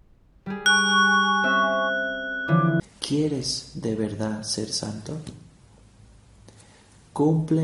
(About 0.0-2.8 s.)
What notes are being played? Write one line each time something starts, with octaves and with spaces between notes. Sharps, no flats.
G3 G4 G#4
G#5 C#6 F#6
C4 C#4 E5
D3 E3 F3 C#5 D6